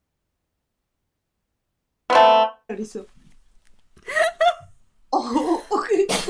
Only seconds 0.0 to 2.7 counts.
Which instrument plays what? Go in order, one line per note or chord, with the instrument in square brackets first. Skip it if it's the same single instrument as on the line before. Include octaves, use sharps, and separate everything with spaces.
[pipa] B3
C4
A3